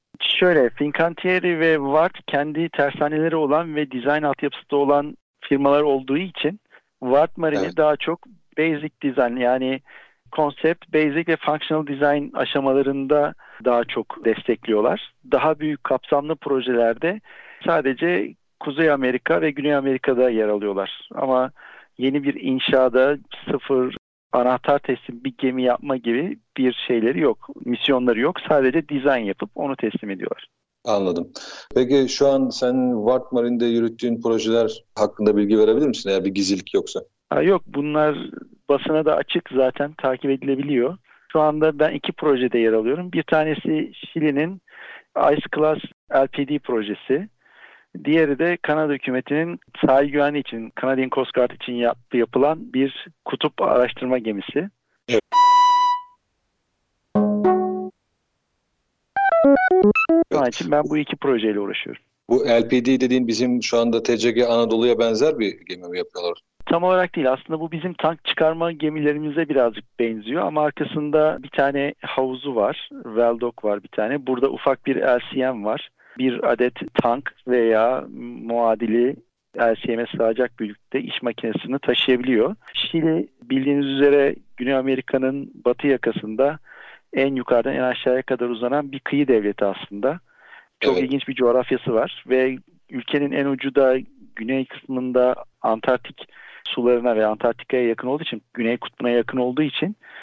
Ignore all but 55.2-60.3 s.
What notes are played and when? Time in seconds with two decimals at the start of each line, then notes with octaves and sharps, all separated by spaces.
55.33 B5
57.15 G#3
57.44 F#4
59.16 G5
59.32 E5
59.44 C#4
59.56 F#5
59.71 F#4
59.83 G#3
59.95 E6
60.09 E4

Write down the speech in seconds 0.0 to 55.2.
Şöyle, Fincantieri ve Wart kendi tersaneleri olan ve dizayn altyapısı da olan firmalar olduğu için Wart Marine'i evet. daha çok basic design yani konsept, basic ve functional design aşamalarında daha çok destekliyorlar. Daha büyük kapsamlı projelerde sadece Kuzey Amerika ve Güney Amerika'da yer alıyorlar. Ama yeni bir inşaada sıfır anahtar teslim bir gemi yapma gibi bir şeyleri yok. Misyonları yok. Sadece dizayn yapıp onu teslim ediyorlar. Anladım. Peki şu an sen Wart Marine'de yürüttüğün projeler hakkında bilgi verebilir misin eğer bir gizlilik yoksa? Ha, yok bunlar basına da açık zaten takip edilebiliyor. Şu anda ben iki projede yer alıyorum. Bir tanesi Şili'nin Ice Class LPD projesi. Diğeri de Kanada hükümetinin sahil güvenliği için, Canadian Coast Guard için yaptığı yapılan bir kutup araştırma gemisi. Evet.